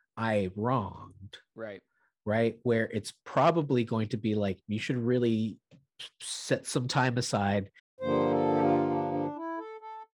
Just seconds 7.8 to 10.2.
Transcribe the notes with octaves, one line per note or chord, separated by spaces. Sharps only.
G2 D3 F3 A#3 C5
A4
G4
F4
D4
D4
E4
A4
A4